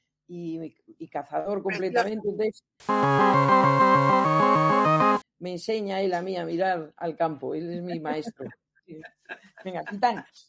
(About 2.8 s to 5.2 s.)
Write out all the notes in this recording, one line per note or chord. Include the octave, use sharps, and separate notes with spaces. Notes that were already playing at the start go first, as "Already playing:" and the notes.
G#3 C4
C#3 G#4
G3 C4
C#3 C5
G3 C4 C5
C#3 C5
G3 C4
C#3
G3 C4
D#3 C#5
G#3 C4
D#3
G#3 C4
D#3 D#5
G#3 C4 D#5